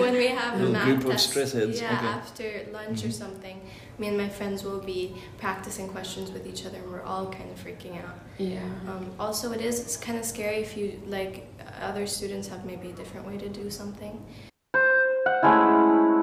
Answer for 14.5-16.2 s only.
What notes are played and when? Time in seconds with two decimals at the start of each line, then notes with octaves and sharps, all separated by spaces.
14.74 C5
15.26 F#5
15.43 G#3 A3 C#4 E4